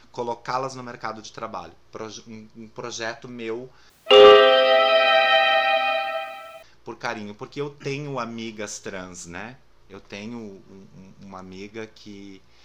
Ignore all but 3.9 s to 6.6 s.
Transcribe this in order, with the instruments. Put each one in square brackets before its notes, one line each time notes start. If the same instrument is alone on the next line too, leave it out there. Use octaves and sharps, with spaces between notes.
[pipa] C4 [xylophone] G#4 D6 [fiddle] D#5 G5 [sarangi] E5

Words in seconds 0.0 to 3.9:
colocá-las no mercado de trabalho. Um, projeto meu